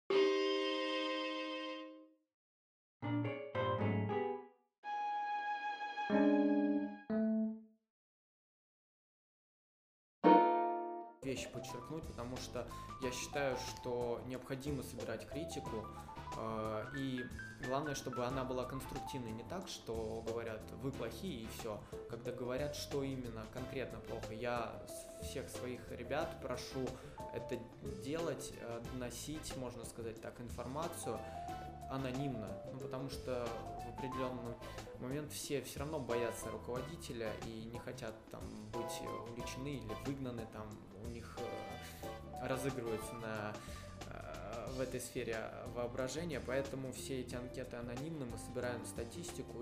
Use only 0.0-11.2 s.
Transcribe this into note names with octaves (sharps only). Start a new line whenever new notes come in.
D#4 G4 C5
A#2 D4
G#4 C#5 D5
G2 A#2 G3 C5 C6
G#2 F#3 A3 C#4
B3 G4 G#4
G#5
G#3 C#4 D4
A3
A#3 D#4 F4 A4 B4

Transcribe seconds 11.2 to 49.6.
вещь подчеркнуть, потому что я считаю, что необходимо собирать критику, э, и главное, чтобы она была конструктивной, не так, что говорят вы плохие и все, когда говорят, что именно конкретно плохо. Я всех своих ребят прошу это делать, э, доносить, можно сказать так, информацию, анонимно, ну, потому что в определенный момент все все равно боятся руководителя и не хотят там быть увлечены или выгнаны, там у них э, разыгрывается на э, в этой сфере воображения, поэтому все эти анкеты анонимны, мы собираем статистику